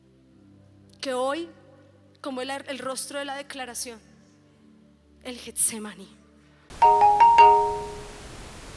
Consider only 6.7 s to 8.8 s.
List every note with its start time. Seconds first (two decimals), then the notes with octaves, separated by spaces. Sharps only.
6.82 G#4 D#5 F#5 A#5
7.01 G#5
7.20 A#5
7.38 G#4 D#5 F#5 A#5